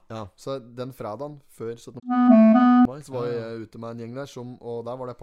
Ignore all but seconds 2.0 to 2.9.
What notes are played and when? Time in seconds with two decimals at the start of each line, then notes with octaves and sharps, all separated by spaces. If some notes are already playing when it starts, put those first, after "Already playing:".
2.05 B3
2.29 A3
2.54 B3